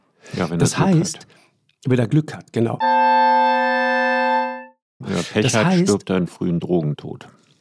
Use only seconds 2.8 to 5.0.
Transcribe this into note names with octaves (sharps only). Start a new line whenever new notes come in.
B3 C5 A5